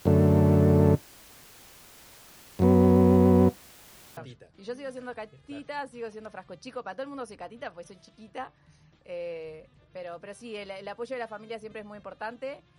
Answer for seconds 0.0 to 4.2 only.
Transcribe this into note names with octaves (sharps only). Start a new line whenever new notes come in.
F#2 D3 A3
F#2 F#3 B3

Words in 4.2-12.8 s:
Catita. Y yo sigo siendo catita, sigo siendo frasco chico. Para todo el mundo soy catita, pues soy chiquita. Eh, pero, pero sí, el, el apoyo de la familia siempre es muy importante.